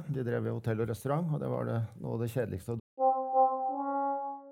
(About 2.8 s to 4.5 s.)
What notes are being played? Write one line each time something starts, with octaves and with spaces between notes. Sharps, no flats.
C4
C4
C#4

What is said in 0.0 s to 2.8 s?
De drev i hotell og restaurant, og det var det, noe av det kjedeligste og